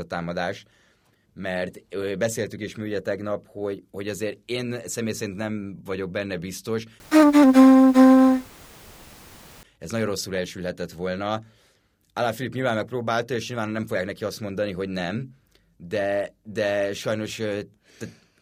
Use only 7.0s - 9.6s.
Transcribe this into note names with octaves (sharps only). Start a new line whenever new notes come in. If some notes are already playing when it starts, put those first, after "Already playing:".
D#4
D4
D4
C4
C4
C4